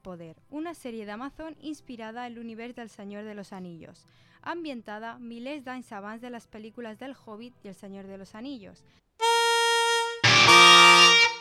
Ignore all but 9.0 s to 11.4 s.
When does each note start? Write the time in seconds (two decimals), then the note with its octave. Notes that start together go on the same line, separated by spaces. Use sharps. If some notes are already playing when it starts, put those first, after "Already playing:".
9.22 A#4
10.25 A#2 G4
10.48 F3 A#4 D6 D#6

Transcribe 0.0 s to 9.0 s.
Poder, una sèrie d'Amazon inspirada en l'univers del Senyor de los Anillos, ambientada milers d'anys abans de les pel·lícules del Hobbit i El Senyor de los Anillos.